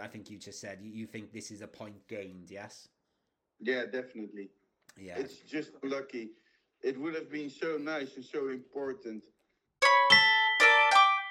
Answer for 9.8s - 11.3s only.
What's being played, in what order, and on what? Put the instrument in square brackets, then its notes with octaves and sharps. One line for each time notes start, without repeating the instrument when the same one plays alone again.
[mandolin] C#5 B5
[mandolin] A4 [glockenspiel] B6 G7
[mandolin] A4 A#4 D5
G5 D6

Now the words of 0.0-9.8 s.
I think you just said you, you think this is a point gained, yes? Yeah, definitely. Yeah, it's just lucky. It would have been so nice and so important